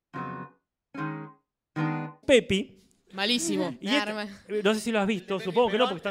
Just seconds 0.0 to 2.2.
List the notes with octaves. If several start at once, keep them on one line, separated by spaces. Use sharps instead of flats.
F2 C#3 F#3 B3
D#3 G#3 C#4
D#3 G#3 B3 D4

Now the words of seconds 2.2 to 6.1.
Pepi. Malísimo. Y Nah, este- eh, no sé si lo has visto, supongo que no, porque está